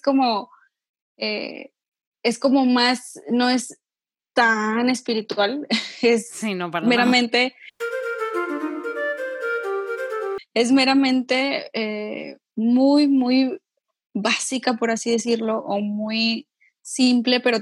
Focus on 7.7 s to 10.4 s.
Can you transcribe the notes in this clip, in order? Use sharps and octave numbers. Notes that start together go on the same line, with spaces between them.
A#4
C5
A#4
A4
F4
D4
D#4
A#4
D5
C5
A#4
G4
A#4
C5
A4
G4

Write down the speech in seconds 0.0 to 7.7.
como... Eh, es como más, no es tan espiritual, es meramente,